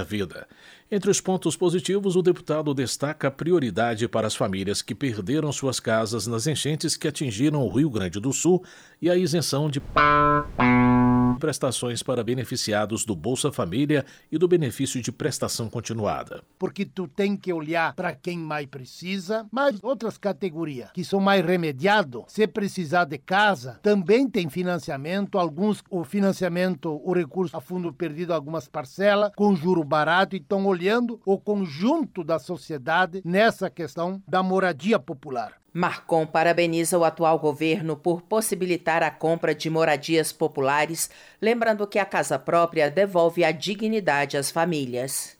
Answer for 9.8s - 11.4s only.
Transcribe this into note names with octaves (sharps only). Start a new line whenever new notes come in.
D3
B2